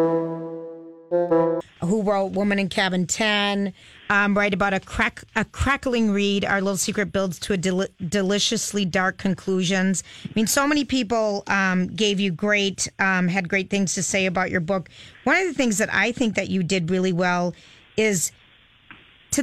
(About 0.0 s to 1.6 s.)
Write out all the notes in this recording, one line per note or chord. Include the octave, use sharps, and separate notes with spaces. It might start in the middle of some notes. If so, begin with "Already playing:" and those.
Already playing: E3
F3
E3